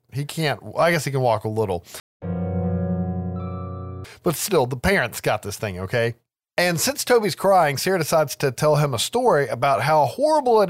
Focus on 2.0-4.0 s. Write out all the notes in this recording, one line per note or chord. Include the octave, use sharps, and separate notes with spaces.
F#2 B2 F3
F#2
D6 E6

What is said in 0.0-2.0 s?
He can't, I guess he can walk a little,